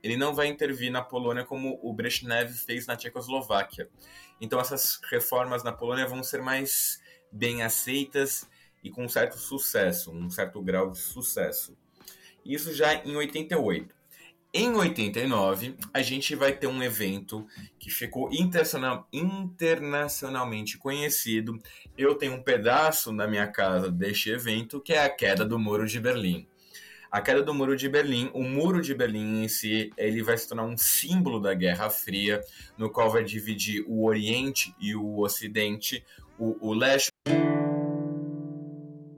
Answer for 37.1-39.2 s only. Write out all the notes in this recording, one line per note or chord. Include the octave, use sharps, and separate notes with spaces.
D3 E3